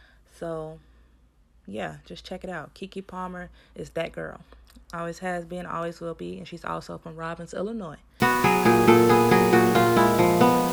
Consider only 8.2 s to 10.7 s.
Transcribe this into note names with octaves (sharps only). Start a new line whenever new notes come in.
B3 F#4
F#3 G#4
A#2 G#4
A#2 A4
B3 G#4
F#3 G#4
A#2 F#4
A#2 F4
G#3 E4
F3
B3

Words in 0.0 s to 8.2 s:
So, yeah, just check it out. Keke Palmer is that girl. Always has been, always will be, and she's also from Robbins, Illinois.